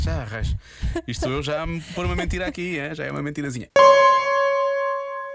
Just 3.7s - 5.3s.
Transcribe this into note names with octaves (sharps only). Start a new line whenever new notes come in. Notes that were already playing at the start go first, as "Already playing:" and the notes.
C#5 C6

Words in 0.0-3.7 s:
mentiras. Ah. Isto eu já a me pôr uma mentira aqui, é? já é uma mentirazinha.